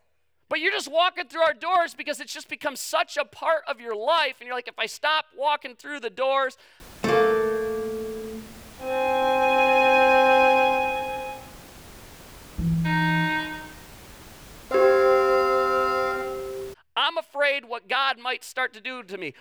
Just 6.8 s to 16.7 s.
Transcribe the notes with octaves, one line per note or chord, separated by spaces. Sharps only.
A3 A#3
C4 G#5
E3
D#4
C4 G4 C5 F5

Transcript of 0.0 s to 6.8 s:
But you're just walking through our doors because it's just become such a part of your life. And you're like, if I stop walking through the doors,